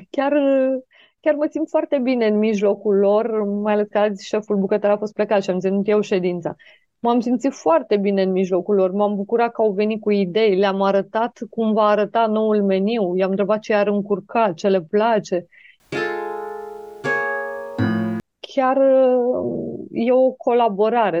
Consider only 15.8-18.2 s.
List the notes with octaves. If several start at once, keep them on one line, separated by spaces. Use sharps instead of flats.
G#3 F4 A4
A#3 G#4 C#5
A2 F3 B5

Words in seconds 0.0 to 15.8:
Chiar, chiar mă simt foarte bine în mijlocul lor, mai ales că azi șeful bucătar a fost plecat și am ținut eu ședința. M-am simțit foarte bine în mijlocul lor, m-am bucurat că au venit cu idei, le-am arătat cum va arăta noul meniu, i-am întrebat ce ar încurca, ce le place.